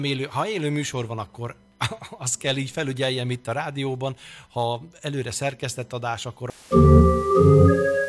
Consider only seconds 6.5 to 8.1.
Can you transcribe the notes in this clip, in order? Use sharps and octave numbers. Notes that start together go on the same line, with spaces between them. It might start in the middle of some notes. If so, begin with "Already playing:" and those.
D#2 D3 F3 G4
F#2 D3 F3 G#4
C#5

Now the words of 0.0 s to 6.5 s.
élő, ha élő műsor van, akkor azt kell így felügyeljem itt a rádióban, ha előre szerkesztett adás, akkor